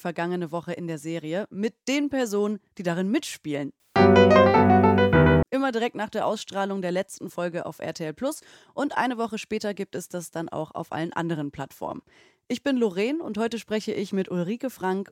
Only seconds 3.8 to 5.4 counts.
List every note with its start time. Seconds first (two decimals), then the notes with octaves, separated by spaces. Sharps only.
3.96 G2 F#3 B3 G4
4.16 B4
4.31 D#5
4.36 C5
4.46 G4
4.54 G2 F#3 B3 A4
4.70 F#4
4.83 A4
4.98 B4
5.13 E2 D#3 G3 B4
5.26 B4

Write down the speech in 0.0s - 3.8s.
vergangene Woche in der Serie mit den Personen, die darin mitspielen.